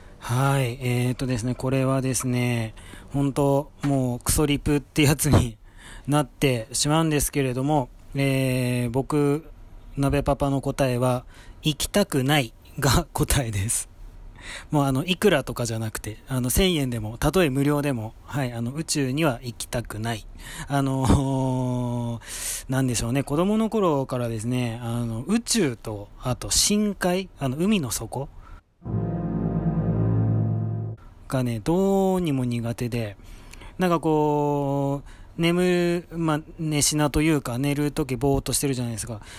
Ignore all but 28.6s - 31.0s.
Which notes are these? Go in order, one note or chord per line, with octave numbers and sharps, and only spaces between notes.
A1 D#3 F3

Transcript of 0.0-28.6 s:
はい。えー、っとですね、これはですね、本当もうクソリプってやつになってしまうんですけれども、えー、僕、鍋パパの答えは、行きたくないが答えです。もうあの、いくらとかじゃなくて、あの、1000円でも、たとえ無料でも、はい、あの、宇宙には行きたくない。あのー、なんでしょうね、子供の頃からですね、あの、宇宙と、あと深海、あの、海の底